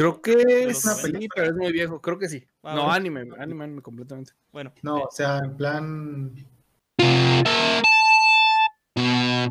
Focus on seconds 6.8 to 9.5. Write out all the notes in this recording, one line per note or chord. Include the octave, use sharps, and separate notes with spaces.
C3 F4
A#3 E5
A5
B2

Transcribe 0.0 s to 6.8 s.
Creo que es una pero es muy viejo. Creo que sí. Ah, no, bueno. anime, anime, anime completamente. Bueno, No, eh, o sea, en plan.